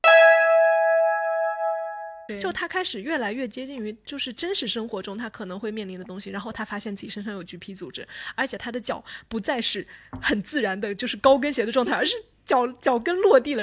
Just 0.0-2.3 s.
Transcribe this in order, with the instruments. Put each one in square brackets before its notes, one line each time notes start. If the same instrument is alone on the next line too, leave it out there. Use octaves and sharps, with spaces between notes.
[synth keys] E5 G#5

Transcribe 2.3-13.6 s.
就他开始越来越接近于就是真实生活中他可能会面临的东西，然后他发现自己身上有橘皮组织，而且他的脚不再是很自然的，就是高跟鞋的状态， 而是脚脚跟落地了。